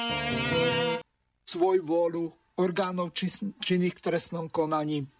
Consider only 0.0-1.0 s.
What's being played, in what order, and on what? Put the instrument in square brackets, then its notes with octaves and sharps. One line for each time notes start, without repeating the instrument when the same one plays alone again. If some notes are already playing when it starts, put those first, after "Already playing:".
Already playing: [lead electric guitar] A#3
[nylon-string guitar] D2
C3
E3
E3